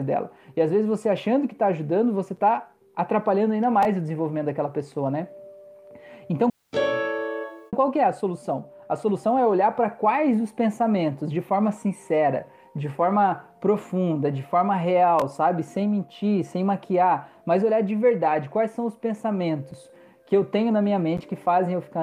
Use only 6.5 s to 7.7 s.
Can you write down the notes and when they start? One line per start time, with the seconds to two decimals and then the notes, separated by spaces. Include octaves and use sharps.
6.73 E4 A4 A#4 C#5 D5